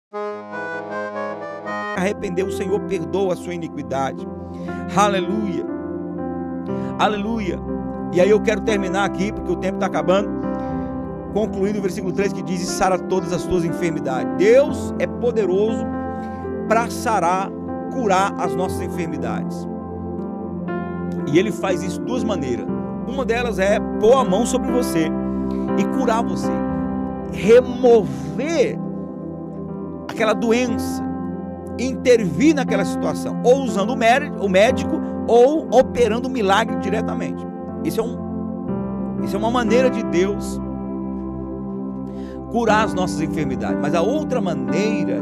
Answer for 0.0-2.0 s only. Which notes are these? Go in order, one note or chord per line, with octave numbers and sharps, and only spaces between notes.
G#3 G#4
G#2
E3 B4
G#2
G#3 C5
G#2
C#5
E3
D5
G#2
G#3 D#5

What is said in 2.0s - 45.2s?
arrepender, o Senhor perdoa a sua iniquidade. Aleluia. Aleluia. E aí eu quero terminar aqui, porque o tempo está acabando, concluindo o versículo 3 que diz: sara todas as tuas enfermidades. Deus é poderoso para sarar, curar as nossas enfermidades. E ele faz isso de duas maneiras. Uma delas é pôr a mão sobre você e curar você, remover aquela doença, intervir naquela situação, ou usando o médico, ou operando o milagre diretamente. Isso é, um, isso é uma maneira de Deus curar as nossas enfermidades. Mas a outra maneira